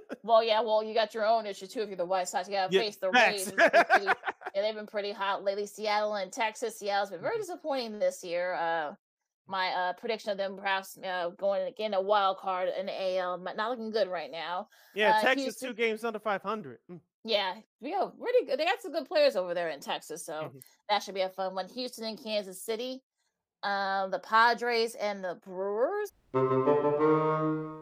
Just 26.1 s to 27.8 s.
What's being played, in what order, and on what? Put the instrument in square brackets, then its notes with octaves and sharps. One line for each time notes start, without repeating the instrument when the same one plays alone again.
[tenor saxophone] C3
C3
D3
D3
D#3